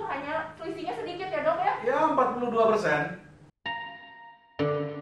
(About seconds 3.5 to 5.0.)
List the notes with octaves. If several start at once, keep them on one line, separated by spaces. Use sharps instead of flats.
A#5
D3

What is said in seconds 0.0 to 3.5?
hanya selisihnya sedikit ya dok ya Ya 42%.